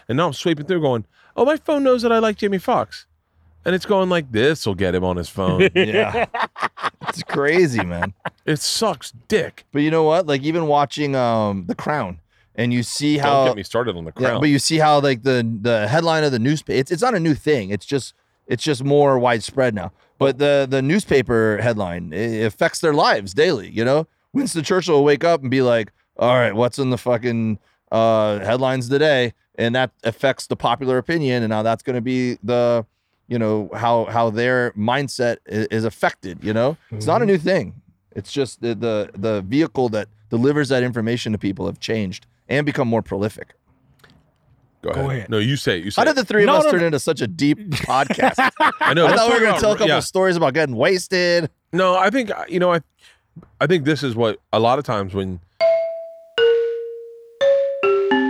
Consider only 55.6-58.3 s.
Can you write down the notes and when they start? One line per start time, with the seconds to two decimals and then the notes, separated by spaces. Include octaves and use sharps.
55.61 E5
56.38 A#4
57.41 C#5
57.83 G4
58.11 C4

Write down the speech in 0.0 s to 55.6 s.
And now I'm sweeping through, going, oh, my phone knows that I like Jamie Foxx, and it's going like this will get him on his phone. yeah it's crazy man it sucks, dick. But you know what? Like even watching um The Crown, and you see how Don't get me started on the yeah, crown. but you see how like the the headline of the newspaper. It's it's not a new thing. It's just it's just more widespread now. But the the newspaper headline it affects their lives daily. You know, Winston Churchill will wake up and be like, "All right, what's in the fucking uh, headlines today?" And that affects the popular opinion, and now that's going to be the you know how how their mindset is, affected. You know, it's not a new thing. It's just the, the the vehicle that delivers that information to people have changed and become more prolific. Go ahead. ahead. No, you say it. You say How did it. the three of No, us no, turn no. into such a deep podcast? I know. I let's thought we talk were gonna tell a couple yeah. of stories about getting wasted. No, I think uh, you know. I I think this is what a lot of times when